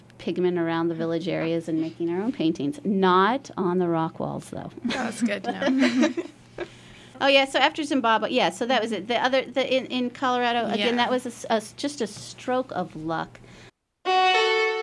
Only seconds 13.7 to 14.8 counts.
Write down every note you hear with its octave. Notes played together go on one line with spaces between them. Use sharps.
F#4
A4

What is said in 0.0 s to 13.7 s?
pigment around the village areas and making our own paintings. Not on the rock walls, though. That's good to know. oh yeah, so after Zimbabwe, yeah, so that was it. The other, the in, in Colorado again, Yeah. that was a, a- just a stroke of luck.